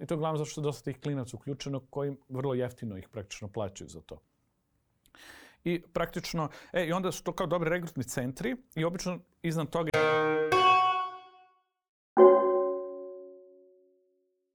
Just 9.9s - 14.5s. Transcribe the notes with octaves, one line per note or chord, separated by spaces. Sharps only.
D#3
F#4
C#4 F#4 C#5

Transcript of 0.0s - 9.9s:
I to je glavno zato što je dosta tih klinaca uključeno koji vrlo jeftino ih praktično plaćaju za to. I praktično, e, i onda su to kao dobri regrutni centri i obično iznad toga